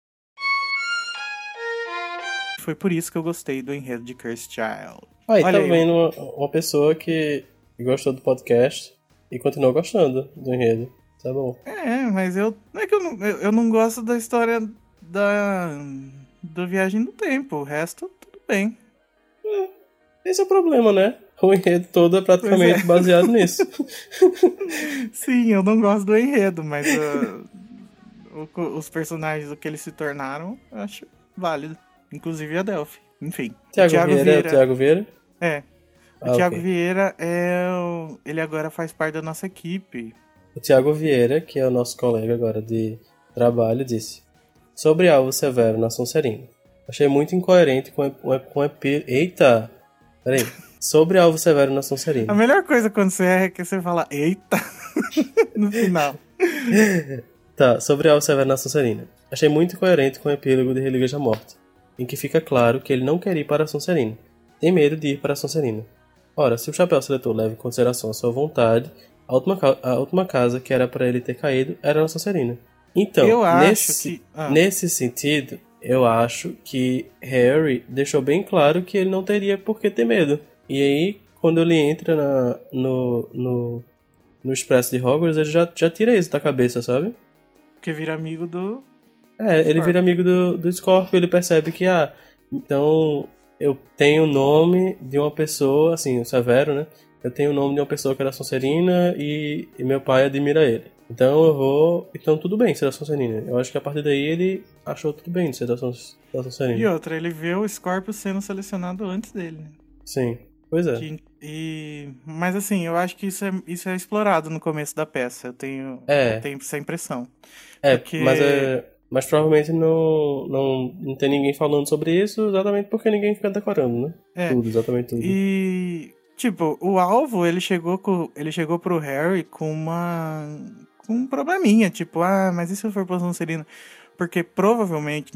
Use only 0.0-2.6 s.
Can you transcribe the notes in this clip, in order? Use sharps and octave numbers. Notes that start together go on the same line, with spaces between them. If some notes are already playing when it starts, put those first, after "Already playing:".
C#6 C#7
F6
G#5
A#4
F4
G5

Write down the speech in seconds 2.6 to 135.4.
foi por isso que eu gostei do enredo de Cursed Child. Aí Olha tá aí. vendo uma, uma pessoa que gostou do podcast e continuou gostando do enredo. É bom. É, mas eu. Não é que eu não, eu, eu não gosto da história da. do Viagem do Tempo. O resto, tudo bem. Esse é o problema, né? O enredo todo é praticamente é. baseado nisso. Sim, eu não gosto do enredo, mas ah, o os personagens, o que eles se tornaram, eu acho válido. Inclusive a Delphi. Enfim. Tiago, Thiago Vieira, é o Vieira. Thiago Vieira? É. O Ah, Thiago ok. Vieira é. o- Ele agora faz parte da nossa equipe. O Tiago Vieira, que é o nosso colega agora de trabalho, disse: Sobre Alvo Severo na Sonserina. Achei muito incoerente com, com, com epi... Eita! Peraí. Sobre Alvo Severo na A Sonserina. melhor coisa quando você erra é que você fala eita no final. Tá, sobre Alvo Severo na Sonserina. Achei muito incoerente com o epílogo de Relíquias da Morte, em que fica claro que ele não quer ir para a Sonserina. Tem medo de ir para a Sonserina. Ora, se o chapéu seletor leva em consideração a sua vontade, a última, ca- a última casa que era para ele ter caído era na Sonserina. Então, eu nesse, que. ah, nesse sentido, eu acho que Harry deixou bem claro que ele não teria por que ter medo. E aí, quando ele entra na, no, no, no Expresso de Hogwarts, ele já, já tira isso da cabeça, sabe? Porque vira amigo do. É, ele Scorpio. vira amigo do, do Scorpio, ele percebe que, ah, então eu tenho o nome de uma pessoa, assim, o Severo, né? Eu tenho o nome de uma pessoa que era Sonserina e, e meu pai admira ele. Então eu vou. Então tudo bem ser da Sonserina. Eu acho que a partir daí ele achou tudo bem de ser da, Son, da E Sonserina. outra, ele vê o Scorpio sendo selecionado antes dele, né? Sim. Pois é. Que- e, mas assim, eu acho que isso é, isso é explorado no começo da peça. Eu tenho, É. eu tenho essa impressão. É, porque- mas é. Mas provavelmente não, não, não tem ninguém falando sobre isso exatamente porque ninguém fica decorando, né? É. Tudo, exatamente tudo. E tipo, o alvo, ele chegou com, ele chegou pro Harry com uma com um probleminha, tipo, ah, mas e se eu for pra Sonserina? Porque provavelmente